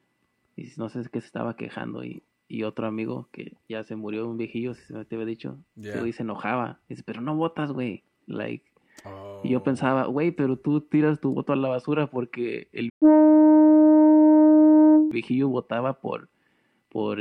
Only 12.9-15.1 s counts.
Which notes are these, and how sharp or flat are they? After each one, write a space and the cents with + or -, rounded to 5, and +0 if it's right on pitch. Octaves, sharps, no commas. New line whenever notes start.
D#4 -20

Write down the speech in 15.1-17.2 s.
viejillo votaba por, por